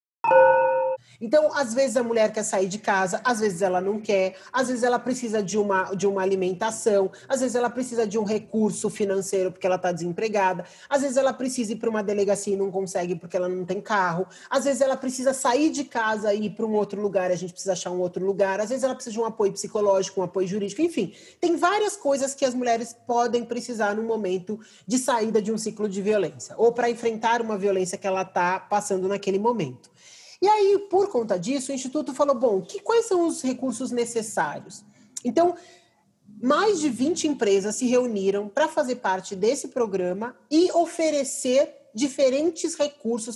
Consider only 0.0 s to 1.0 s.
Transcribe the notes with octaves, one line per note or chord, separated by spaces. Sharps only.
C5 A5 A#5